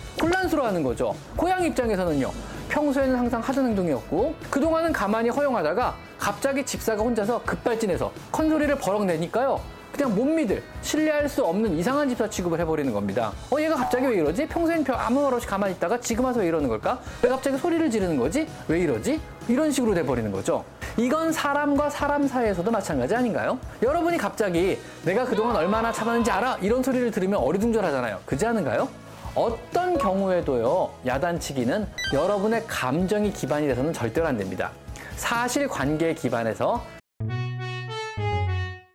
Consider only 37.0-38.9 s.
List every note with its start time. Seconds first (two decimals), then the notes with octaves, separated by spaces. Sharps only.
37.20 A2
37.29 B2 F#4
37.59 F#4
37.89 A4
38.17 G#2 G#4
38.32 F#2
38.47 F#4